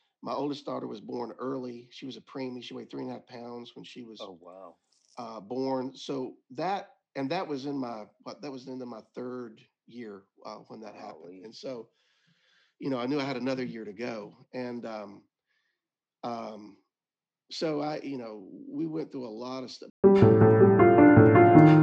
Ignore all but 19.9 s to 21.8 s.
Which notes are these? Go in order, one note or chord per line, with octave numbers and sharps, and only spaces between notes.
G3
A2
A2
G3
F4
D4
A2
F4
D#3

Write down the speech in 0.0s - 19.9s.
My oldest daughter was born early. She was a preemie. She weighed three and a half pounds when she was. Oh wow. Uh, born. So that and that was in my what that was into my third year uh, when that happened. And so, you know, I knew I had another year to go. And um, um, so I, you know, we went through a lot of stuff.